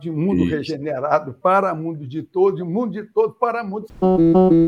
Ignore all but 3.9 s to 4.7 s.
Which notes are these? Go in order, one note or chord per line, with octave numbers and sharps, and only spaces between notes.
F#3
E3
F#3
E3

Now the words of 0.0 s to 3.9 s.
de um mundo Isso. regenerado para mundo de todo, de um mundo de todo para mundo